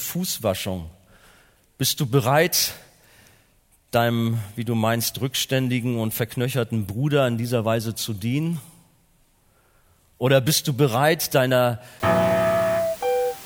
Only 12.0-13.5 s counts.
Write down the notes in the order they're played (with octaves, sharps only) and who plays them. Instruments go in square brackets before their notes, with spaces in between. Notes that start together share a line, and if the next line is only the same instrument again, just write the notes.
[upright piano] A1 F#2 B2 [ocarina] E5
[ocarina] B4 [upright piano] G5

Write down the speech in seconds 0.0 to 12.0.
Fußwaschung. Bist du bereit, deinem, wie du meinst, rückständigen und verknöcherten Bruder in dieser Weise zu dienen? Oder bist du bereit, deiner,